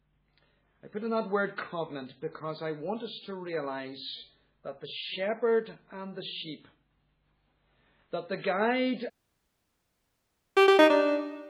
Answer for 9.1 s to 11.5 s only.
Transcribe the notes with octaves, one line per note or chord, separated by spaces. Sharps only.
G4
G4
D#4
D4